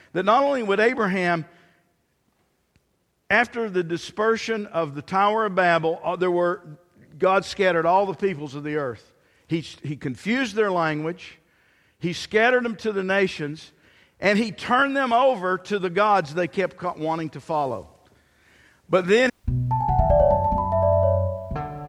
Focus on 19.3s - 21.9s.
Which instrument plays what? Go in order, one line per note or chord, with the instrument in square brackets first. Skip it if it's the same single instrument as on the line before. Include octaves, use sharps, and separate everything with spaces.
[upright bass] B2
[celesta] A5
G#5
[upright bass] C#3 [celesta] F#5
[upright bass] D3 [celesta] E5
[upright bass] D3 [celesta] D5
[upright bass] C#3 [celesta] C#5
[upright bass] F#2 [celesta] A5
[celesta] A5
[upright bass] F#2
[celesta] B5
E5
D5
E5
C#5
[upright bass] C#3
D3